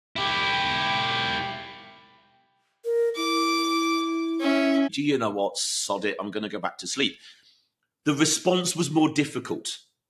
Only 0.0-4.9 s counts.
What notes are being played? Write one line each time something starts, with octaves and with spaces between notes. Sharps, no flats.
E4 G4
A#4
E4 D6
C#4 E5